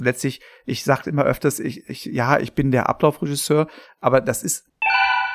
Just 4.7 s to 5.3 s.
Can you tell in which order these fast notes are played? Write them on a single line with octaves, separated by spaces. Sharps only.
A5 G5 F#6 B5